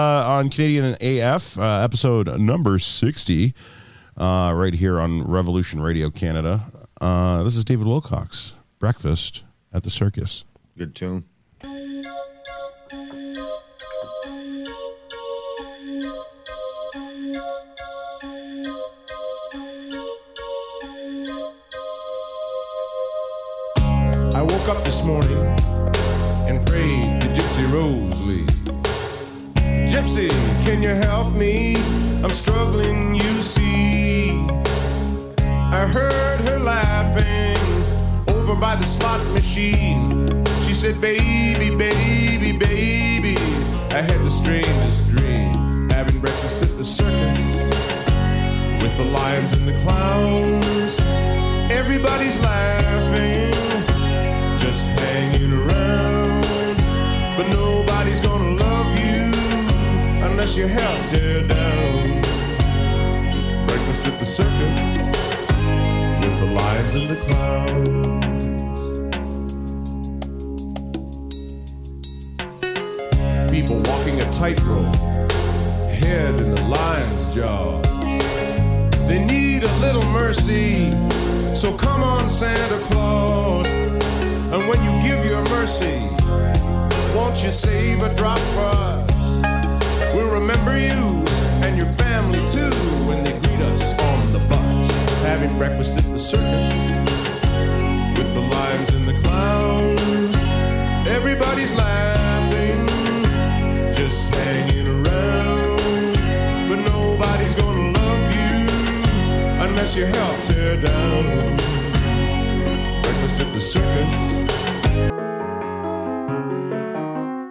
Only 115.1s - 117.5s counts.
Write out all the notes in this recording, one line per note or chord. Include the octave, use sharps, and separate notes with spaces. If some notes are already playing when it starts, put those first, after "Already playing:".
Already playing: E3 G#4
A3
F#2
F#2
E4
C4
C#3
F#3
E4
A3 F#4
D#3
C4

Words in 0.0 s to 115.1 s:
on Canadian AF, uh, episode number 60, uh, right here on Revolution Radio Canada. Uh, this is David Wilcox, Breakfast at the Circus. good tune. I woke up this morning and prayed to Gypsy Rose Lee. Gypsy, can you help me? I'm struggling, you see. I heard her laughing over by the slot machine. She said, Baby, baby, baby. I had the strangest dream. Having breakfast at the circus with the lions and the clowns. Everybody's laughing, just hanging around. But nobody's gonna love you unless you help tear down. Breakfast at the circus with the lions and the clowns. People walking a tightrope, head in the lion's jaws. They need a little mercy. So come on, Santa Claus. And when you give your mercy, won't you save a drop for us? We'll remember you and your family too when they greet us on the bus. Having breakfast at the circus with the lions and the clowns. Everybody's laughing, just hanging around. But nobody's gonna love you unless you help tear down. Breakfast at the circus